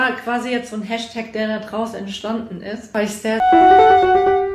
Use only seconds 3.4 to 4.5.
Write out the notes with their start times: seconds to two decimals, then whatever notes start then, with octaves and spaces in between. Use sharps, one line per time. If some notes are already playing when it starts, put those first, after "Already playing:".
Already playing: F#5
3.52 E4
3.61 F#4
3.70 G4
3.78 A4
3.90 G4
4.02 F#4
4.15 G4
4.26 G4